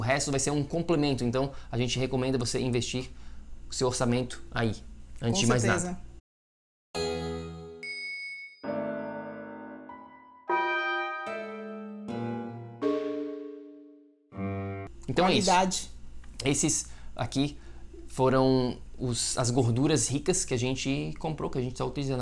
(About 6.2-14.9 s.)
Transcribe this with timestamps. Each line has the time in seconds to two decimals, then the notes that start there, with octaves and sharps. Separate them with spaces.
6.95 E2 G#4
7.83 C#7
8.64 G#1 A3 D5
9.89 B5
10.50 F4 D#5 G5 D#6
11.26 G#3 A4 D5 E5
12.08 A#2 G3 B4 G#5
12.82 D4 G#4 A4 D#5
14.33 G2